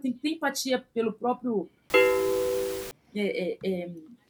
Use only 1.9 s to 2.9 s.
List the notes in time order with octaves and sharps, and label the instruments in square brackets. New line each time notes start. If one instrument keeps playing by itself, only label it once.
[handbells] E4 G4 B4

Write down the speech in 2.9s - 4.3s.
é, é, é,